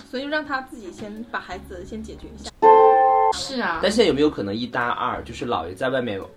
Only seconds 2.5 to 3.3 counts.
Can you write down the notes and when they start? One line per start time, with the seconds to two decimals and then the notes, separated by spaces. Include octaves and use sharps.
2.62 A4 C5 G5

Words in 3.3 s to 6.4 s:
是啊。但现在有没有可能一搭二？就是姥爷在外面